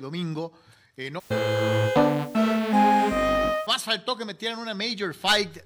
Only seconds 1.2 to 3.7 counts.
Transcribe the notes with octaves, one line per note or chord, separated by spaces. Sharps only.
A2 G#4 B4 C5
D3 B3 D4 D5
G2 A3 A#4 E5
G#3 C4 G#5
G1 D#5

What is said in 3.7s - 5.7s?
más faltó que metieran una major fight